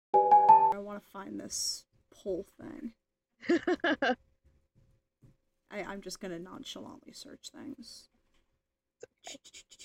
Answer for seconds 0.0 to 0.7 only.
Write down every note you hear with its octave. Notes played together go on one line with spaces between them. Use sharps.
G4 B4 D5 G#5
G#5
A5